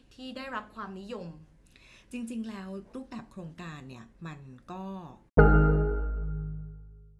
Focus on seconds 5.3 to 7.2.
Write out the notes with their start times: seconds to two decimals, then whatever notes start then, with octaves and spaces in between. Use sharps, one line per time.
5.37 G#1 D#3 G#4 F6